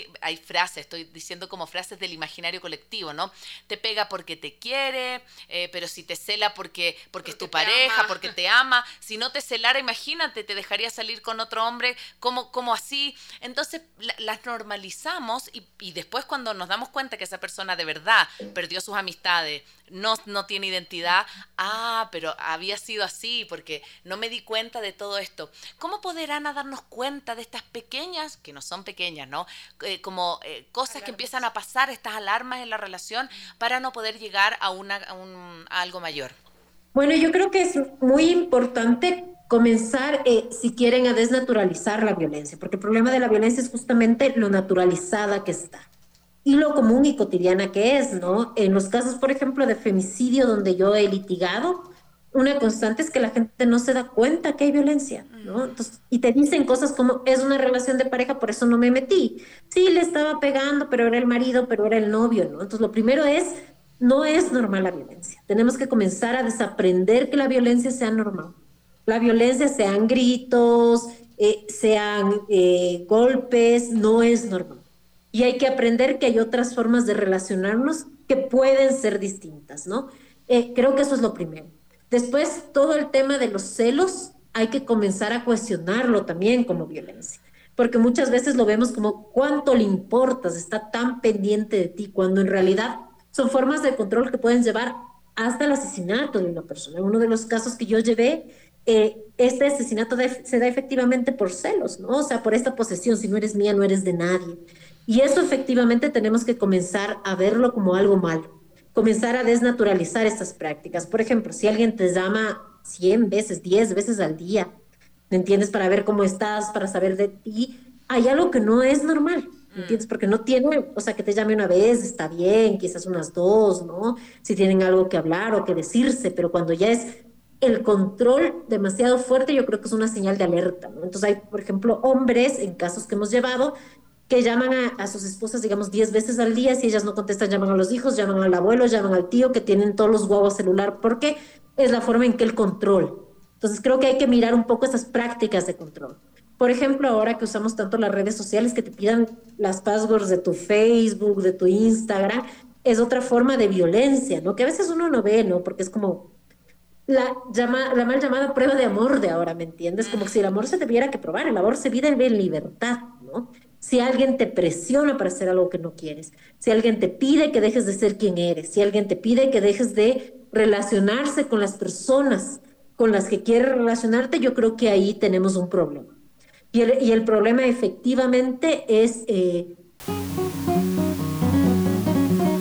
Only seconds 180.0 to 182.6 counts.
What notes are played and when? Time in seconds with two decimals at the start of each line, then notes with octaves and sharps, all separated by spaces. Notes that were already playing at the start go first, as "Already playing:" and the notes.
180.08 F#2 G#4
180.30 D#3
180.37 F#4
180.52 F#2
180.67 F4
180.75 F#3
180.97 F#2 D#4
181.19 D#3
181.41 F#2 B3
181.53 C#4
181.63 F#3 B3
181.85 G#2 C#4
182.06 F#3 D#4
182.15 C#4
182.30 F#3
182.39 F4
182.45 D#4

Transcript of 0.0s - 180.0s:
hay frases, estoy diciendo como frases del imaginario colectivo, ¿no? Te pega porque te quiere, eh, pero si te cela porque, porque, es tu pareja, porque te ama, si no te celara, imagínate, te dejaría salir con otro hombre, como, como así. Entonces las normalizamos y, y después cuando nos damos cuenta que esa persona de verdad perdió sus amistades, no, no tiene identidad, ah, pero había sido así porque no me di cuenta de todo esto. ¿Cómo podrán darnos cuenta de estas pequeñas, que no son pequeñas, ¿no? Eh, como eh, cosas que empiezan a pasar, estas alarmas en la relación, para no poder llegar a, a, un, algo mayor? Bueno, yo creo que es muy importante comenzar, eh, si quieren, a desnaturalizar la violencia, porque el problema de la violencia es justamente lo naturalizada que está y lo común y cotidiana que es, ¿no? En los casos, por ejemplo, de femicidio donde yo he litigado, una constante es que la gente no se da cuenta que hay violencia, ¿no? Entonces, y te dicen cosas como, es una relación de pareja, por eso no me metí. Sí, le estaba pegando, pero era el marido, pero era el novio, ¿no? Entonces, lo primero es, no es normal la violencia. Tenemos que comenzar a desaprender que la violencia sea normal. La violencia sean gritos, eh, sean eh, golpes, no es normal y hay que aprender que hay otras formas de relacionarnos que pueden ser distintas, ¿no? Eh, creo que eso es lo primero. Después, todo el tema de los celos, hay que comenzar a cuestionarlo también como violencia, porque muchas veces lo vemos como cuánto le importas, está tan pendiente de ti, cuando en realidad son formas de control que pueden llevar hasta el asesinato de una persona. Uno de los casos que yo llevé, eh, este asesinato se da efectivamente por celos, ¿no? O sea, por esta posesión, si no eres mía, no eres de nadie. Y eso efectivamente tenemos que comenzar a verlo como algo malo, comenzar a desnaturalizar estas prácticas. Por ejemplo, si alguien te llama 100 veces, 10 veces al día, ¿me entiendes? Para ver cómo estás, para saber de ti, hay algo que no es normal. ¿Me entiendes? Porque no tiene, o sea, que te llame una vez, está bien, quizás unas dos, ¿no? Si tienen algo que hablar o que decirse, pero cuando ya es el control demasiado fuerte, yo creo que es una señal de alerta, ¿no? Entonces hay, por ejemplo, hombres en casos que hemos llevado que llaman a, sus esposas, digamos, 10 veces al día, si ellas no contestan, llaman a los hijos, llaman al abuelo, llaman al tío, que tienen todos los huevos celular, porque es la forma en que el control. Entonces creo que hay que mirar un poco esas prácticas de control. Por ejemplo, ahora que usamos tanto las redes sociales, que te pidan las passwords de tu Facebook, de tu Instagram, es otra forma de violencia, ¿no? Que a veces uno no ve, ¿no? Porque es como la, llama, la mal llamada prueba de amor de ahora, ¿me entiendes? Como si el amor se tuviera que probar, el amor se vive en libertad, ¿no? Si alguien te presiona para hacer algo que no quieres, si alguien te pide que dejes de ser quien eres, si alguien te pide que dejes de relacionarse con las personas con las que quieres relacionarte, yo creo que ahí tenemos un problema. Y el, problema efectivamente es eh,